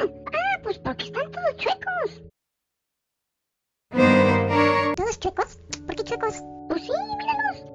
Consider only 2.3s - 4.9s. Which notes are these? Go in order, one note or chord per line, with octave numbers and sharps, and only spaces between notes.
G2 D#3 G3 A#3 B3 C5
D4 A#4 C#5